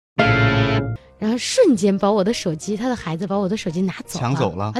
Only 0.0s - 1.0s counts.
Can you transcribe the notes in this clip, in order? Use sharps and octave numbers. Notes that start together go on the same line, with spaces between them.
A#1 A2 C#3 A3 E4 F5